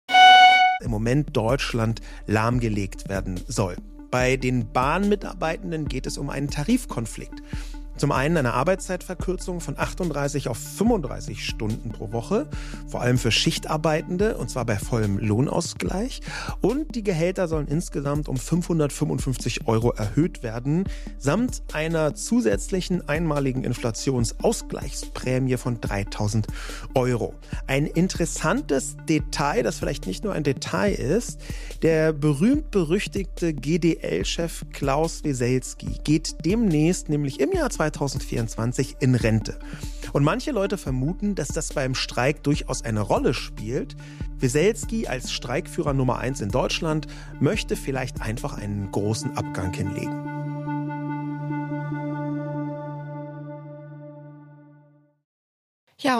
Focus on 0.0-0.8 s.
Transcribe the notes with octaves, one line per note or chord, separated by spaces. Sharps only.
F#5